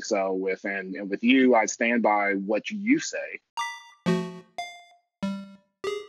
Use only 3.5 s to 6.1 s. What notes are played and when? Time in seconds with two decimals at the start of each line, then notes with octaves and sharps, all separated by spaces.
3.57 A#5 D6 B6
4.06 F3 A3 F#4
4.58 F5
5.23 G3
5.84 G4 G#4